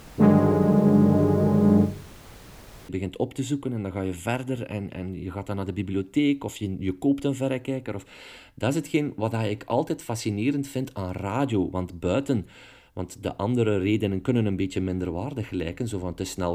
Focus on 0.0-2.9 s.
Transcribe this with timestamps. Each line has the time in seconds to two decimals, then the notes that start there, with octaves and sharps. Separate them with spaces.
0.18 G2 D3 D#3 F#3 G#3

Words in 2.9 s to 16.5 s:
begint op te zoeken en dan ga je verder en, en je gaat dan naar de bibliotheek of je, je koopt een verrekijker. Of, dat is hetgeen wat ik altijd fascinerend vind aan radio. Want buiten want de andere redenen kunnen een beetje minderwaardig lijken, zo van het is snel